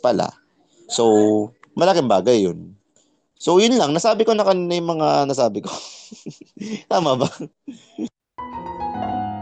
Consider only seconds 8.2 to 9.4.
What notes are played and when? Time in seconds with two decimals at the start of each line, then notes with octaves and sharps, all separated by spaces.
8.38 B3 B5
8.53 A#5
8.57 F3
8.66 A#5
8.76 B3 G#5
8.94 G#2 F#5
9.02 F5
9.09 G#2 F#5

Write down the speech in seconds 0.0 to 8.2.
pala. So, malaking bagay yun. So, yun lang. Nasabi ko na kanina yung mga nasabi ko. Tama ba?